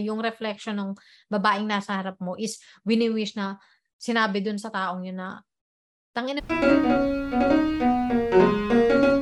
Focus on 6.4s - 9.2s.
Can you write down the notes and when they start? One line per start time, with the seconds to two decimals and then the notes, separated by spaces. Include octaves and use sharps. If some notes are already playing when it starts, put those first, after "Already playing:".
6.49 E4
6.62 C#4
6.69 D#4
6.83 B3
6.90 C#4
7.32 B3
7.40 C#4
7.50 D#4
7.80 B3
8.10 A#3
8.32 F#3
8.40 G#3
8.70 A#3
8.90 C#4
9.03 C#4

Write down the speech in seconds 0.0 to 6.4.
yung reflection ng babaeng nasa harap mo is wini-wish na sinabi dun sa taong yun na tangina